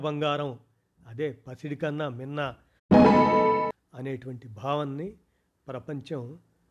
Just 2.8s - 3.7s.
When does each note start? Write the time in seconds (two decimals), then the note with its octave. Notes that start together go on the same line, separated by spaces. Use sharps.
2.91 C#3 G#3 B3 D#4 G#5
3.05 A4 D#5 B5